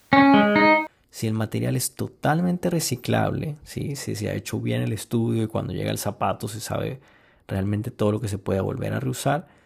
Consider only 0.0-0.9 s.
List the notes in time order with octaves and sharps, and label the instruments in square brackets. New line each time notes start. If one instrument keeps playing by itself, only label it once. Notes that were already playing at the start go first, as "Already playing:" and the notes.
[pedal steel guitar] C#4
G#3
D#4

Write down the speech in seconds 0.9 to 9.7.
Si el material es totalmente reciclable, si se ha hecho bien el estudio y cuando llega el zapato se sabe realmente todo lo que se puede volver a reusar,